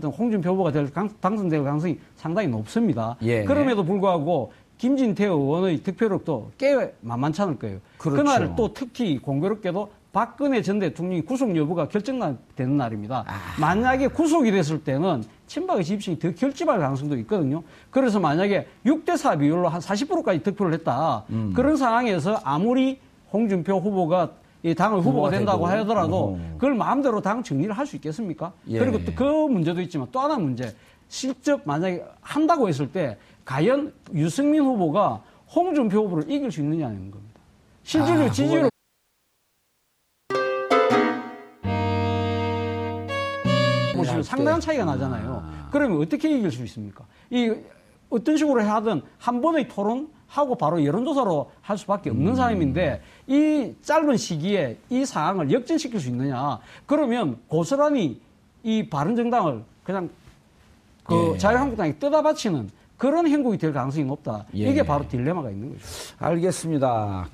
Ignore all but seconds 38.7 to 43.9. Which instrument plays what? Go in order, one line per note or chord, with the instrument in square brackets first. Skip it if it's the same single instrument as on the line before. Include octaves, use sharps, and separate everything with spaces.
[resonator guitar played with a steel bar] G4 C5
G#4 A4 B4 C5 F5
A#3 B3 C#4 D#4 G#4
[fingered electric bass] G2 [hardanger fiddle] A#3 D#4
[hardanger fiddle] C#5
[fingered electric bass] B2 F#3 C4 [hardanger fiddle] C#5 D5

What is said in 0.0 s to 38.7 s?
때는 홍준표 후보가 될 강- 당선될 가능성이 상당히 높습니다. 예. 그럼에도 불구하고 김진태 의원의 득표력도 꽤 만만치 않을 거예요. 그렇죠. 그날 또 특히 공교롭게도 박근혜 전 대통령이 구속 여부가 결정되는 날입니다. 아. 만약에 구속이 됐을 때는 친박의 지지층이 더 결집할 가능성도 있거든요. 그래서 만약에 6대4 비율로 한 40%까지 득표를 했다. 음. 그런 상황에서 아무리 홍준표 후보가 이 당의 후보가 후보가 된다고 돼도. 하더라도 어허. 그걸 마음대로 당 정리를 할수 있겠습니까? 예. 그리고 또그 문제도 있지만 또 하나 문제. 직접 만약에 한다고 했을 때 과연 유승민 후보가 홍준표 후보를 이길 수 있느냐는 겁니다. 실질적으로 아, 지지율을